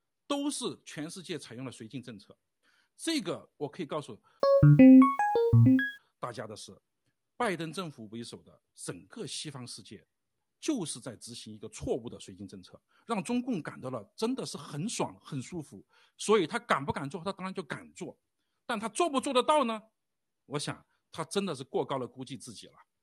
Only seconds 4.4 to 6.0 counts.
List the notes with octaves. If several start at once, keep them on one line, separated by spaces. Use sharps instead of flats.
C#5
D3
C4
C#6
G#5
A#4
A#2
C4
G#6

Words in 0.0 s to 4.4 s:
都是全世界采用了绥靖政策。这个我可以告诉